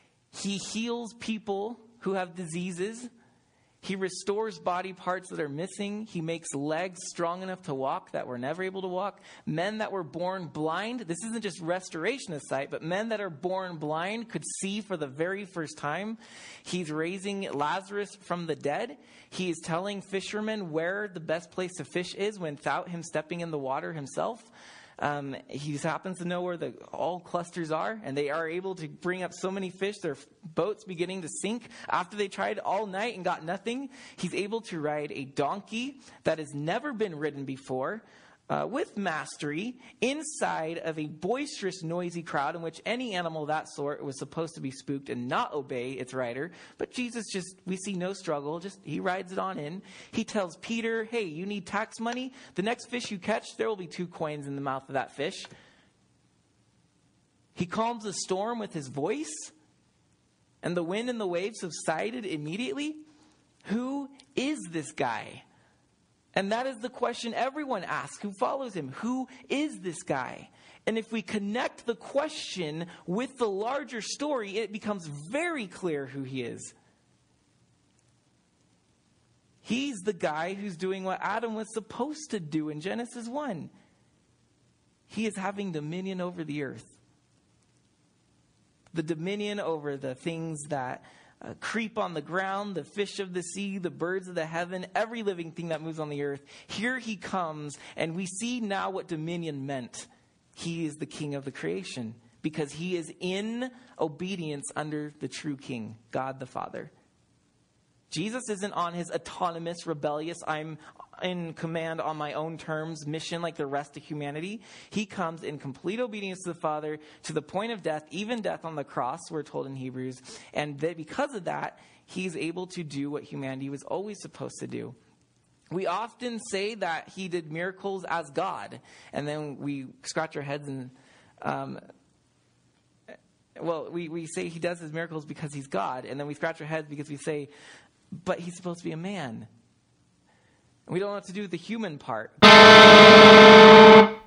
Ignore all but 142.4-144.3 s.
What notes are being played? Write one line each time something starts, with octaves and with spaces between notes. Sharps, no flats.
G#3 A3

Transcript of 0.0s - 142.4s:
He heals people who have diseases he restores body parts that are missing. He makes legs strong enough to walk that were never able to walk. Men that were born blind, this isn't just restoration of sight, but men that are born blind could see for the very first time. He's raising Lazarus from the dead. He is telling fishermen where the best place to fish is without him stepping in the water himself. Um, he happens to know where the all clusters are, and they are able to bring up so many fish. Their boats beginning to sink after they tried all night and got nothing. He's able to ride a donkey that has never been ridden before uh, with mastery inside of a boisterous, noisy crowd in which any animal of that sort was supposed to be spooked and not obey its rider. But Jesus just, we see no struggle, just he rides it on in. He tells Peter, hey, you need tax money? The next fish you catch, there will be two coins in the mouth of that fish. He calms the storm with his voice, and the wind and the waves subsided immediately. Who is this guy? And that is the question everyone asks who follows him. Who is this guy? And if we connect the question with the larger story, it becomes very clear who he is. He's the guy who's doing what Adam was supposed to do in Genesis 1. He is having dominion over the earth. The dominion over the things that uh, creep on the ground, the fish of the sea, the birds of the heaven, every living thing that moves on the earth. Here he comes, and we see now what dominion meant. He is the king of the creation because he is in obedience under the true king, God the Father. Jesus isn't on his autonomous, rebellious, I'm in command on my own terms mission like the rest of humanity. He comes in complete obedience to the Father to the point of death, even death on the cross, we're told in Hebrews. And that because of that, he's able to do what humanity was always supposed to do. We often say that he did miracles as God, and then we scratch our heads and um, well, we, we say he does his miracles because he's God, and then we scratch our heads because we say, but he's supposed to be a man. We don't what to do the human part.